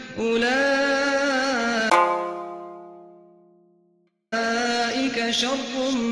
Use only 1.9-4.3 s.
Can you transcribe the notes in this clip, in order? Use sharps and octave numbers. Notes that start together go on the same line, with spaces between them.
F3 G#3